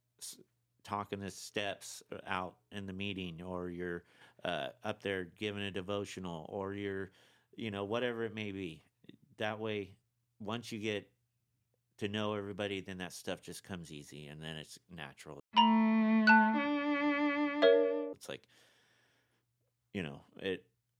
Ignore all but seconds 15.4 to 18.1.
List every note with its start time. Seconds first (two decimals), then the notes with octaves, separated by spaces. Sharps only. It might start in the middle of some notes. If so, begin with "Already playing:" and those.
15.57 A3 A#5 B5
16.27 A5 F#6
16.58 D4
17.62 A#4 C#5 E5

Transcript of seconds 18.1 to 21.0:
It's like, you know, it